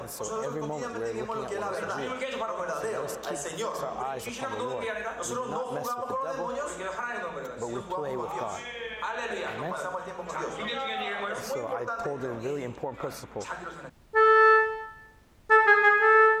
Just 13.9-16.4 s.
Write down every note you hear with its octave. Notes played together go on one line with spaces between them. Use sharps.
A4
A4
G#4
G#4
A4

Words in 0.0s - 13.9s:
And so every moment we're looking at what is real. So let's keep our eyes upon the Lord. We do not mess with the devil, but we play with God. Amen. So I told a really important principle.